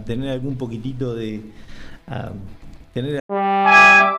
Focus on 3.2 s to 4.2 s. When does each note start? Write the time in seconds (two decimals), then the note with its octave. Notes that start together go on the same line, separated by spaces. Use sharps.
3.31 G3
3.66 E5 G#5 D6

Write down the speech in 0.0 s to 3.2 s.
tener algún poquitito de... tener